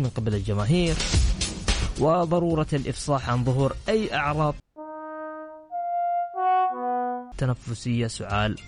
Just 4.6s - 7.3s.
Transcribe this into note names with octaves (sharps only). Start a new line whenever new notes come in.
D#4
F5
F#4
B3